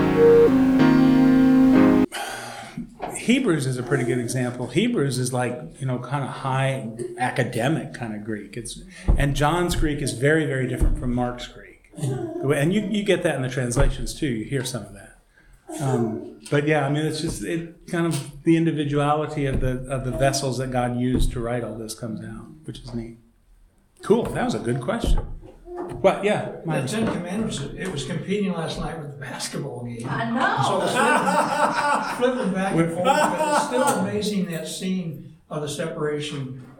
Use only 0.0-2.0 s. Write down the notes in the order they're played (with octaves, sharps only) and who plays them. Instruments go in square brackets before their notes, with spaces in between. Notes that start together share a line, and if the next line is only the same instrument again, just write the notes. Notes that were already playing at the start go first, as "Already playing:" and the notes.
Already playing: [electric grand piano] G#2 D#3 F#3 C#4
[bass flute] A#4
C4
[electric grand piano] D#3 A#3 F4
G#2 F3 G#3 D#4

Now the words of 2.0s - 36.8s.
Hebrews is a pretty good example. Hebrews is like you know kind of high academic kind of Greek. It's and John's Greek is very very different from Mark's Greek, and you you get that in the translations too. You hear some of that. Um, but yeah, I mean, it's just it kind of the individuality of the of the vessels that God used to write all this comes out, which is neat. Cool. That was a good question. What? Yeah. The Ten Commandments, it was competing last night with the basketball game. I So know. it's flipping, flipping back and forth, but it's still amazing that scene of the separation